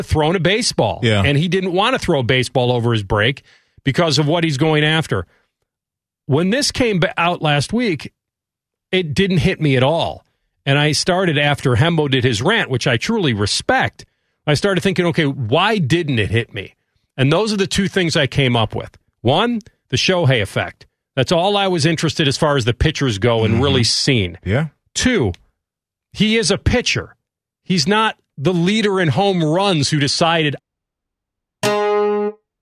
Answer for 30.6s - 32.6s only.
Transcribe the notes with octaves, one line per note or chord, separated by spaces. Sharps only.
G#3 G#4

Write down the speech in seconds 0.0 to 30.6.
have thrown a baseball. Yeah. And he didn't want to throw a baseball over his break because of what he's going after. When this came out last week, it didn't hit me at all. And I started after Hembo did his rant, which I truly respect. I started thinking, okay, why didn't it hit me? And those are the two things I came up with. One, the Shohei effect. That's all I was interested as far as the pitchers go and mm-hmm. really seen. Yeah. Two, he is a pitcher. He's not the leader in home runs who decided